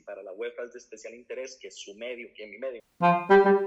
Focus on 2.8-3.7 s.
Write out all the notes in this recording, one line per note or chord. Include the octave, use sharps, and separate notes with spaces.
F3
G3
G3